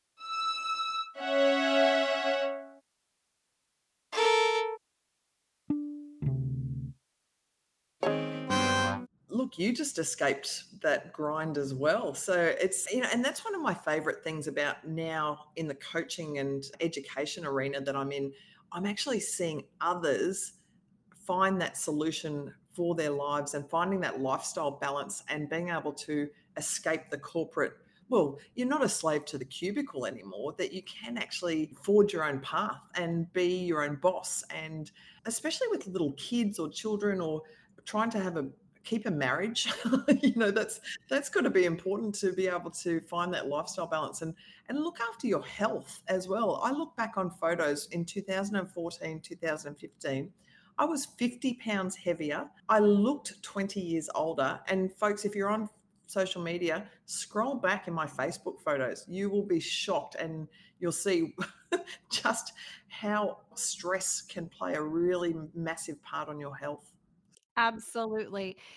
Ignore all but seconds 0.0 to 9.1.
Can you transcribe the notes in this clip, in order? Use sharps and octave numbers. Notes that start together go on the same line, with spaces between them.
E6
C#4 C#5 E5 F#5
A4 A#4
D4
D2 C3
D#3 G#3 C4 C#4 C#5
G2 F#3 B3 C5 G5